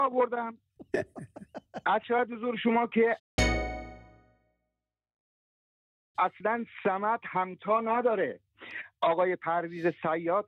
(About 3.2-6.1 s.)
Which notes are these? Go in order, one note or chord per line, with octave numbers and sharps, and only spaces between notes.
A#1 A2 B3 D#5 F#5 C#7